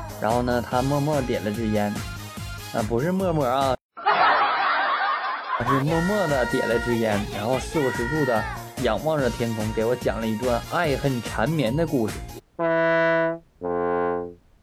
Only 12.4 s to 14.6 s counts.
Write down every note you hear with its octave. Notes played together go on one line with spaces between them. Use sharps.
E3
F2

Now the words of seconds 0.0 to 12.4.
然后呢，他默默点了支烟。啊，不是默默啊，他是默默的点了支烟，然后四五十度的仰望着天空，给我讲了一段爱恨缠绵的故事。